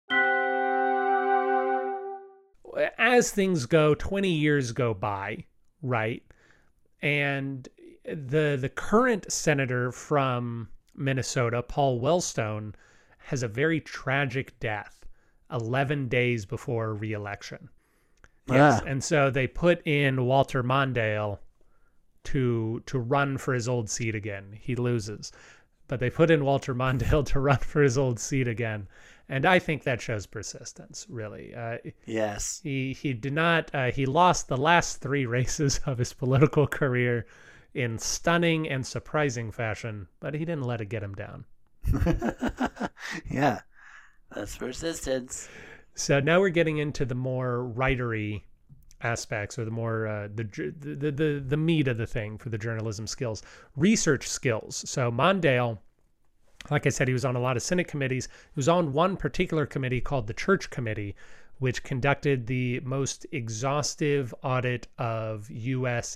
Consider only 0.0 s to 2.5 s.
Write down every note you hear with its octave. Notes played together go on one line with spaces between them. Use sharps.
C4 G4 F#5 F#6 B6 G7